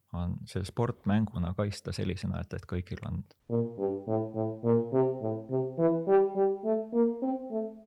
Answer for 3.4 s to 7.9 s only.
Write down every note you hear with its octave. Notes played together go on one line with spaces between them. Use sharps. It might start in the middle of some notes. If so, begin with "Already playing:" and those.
A#2
G2
A2
A2
A#2
C3
A2
C3
E3
G3
G3
A3
A#3
C4
A3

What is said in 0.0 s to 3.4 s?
on see sport mänguna kaitsta sellisena, et, et kõigil on